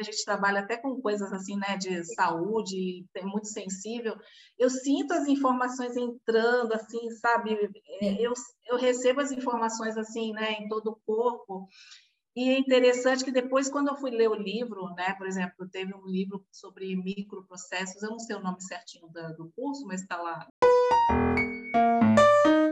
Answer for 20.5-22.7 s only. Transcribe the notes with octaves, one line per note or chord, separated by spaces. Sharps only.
B4
A#5
E1
C#7
A#3
A2
D5
D#4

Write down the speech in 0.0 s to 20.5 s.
A gente trabalha até com coisas assim, né, de saúde, é muito sensível. Eu sinto as informações entrando, assim, sabe? É, eu, eu recebo as informações assim, né, em todo o corpo. E é interessante que depois, quando eu fui ler o livro, né, por exemplo, teve um livro sobre microprocessos, eu não sei o nome certinho do curso, mas está lá